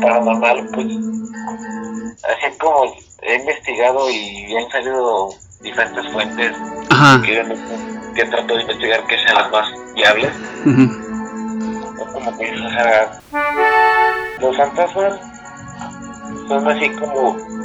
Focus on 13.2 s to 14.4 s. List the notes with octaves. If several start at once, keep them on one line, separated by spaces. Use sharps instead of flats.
D4
F#4 A4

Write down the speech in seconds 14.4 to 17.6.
los fantasmas son así como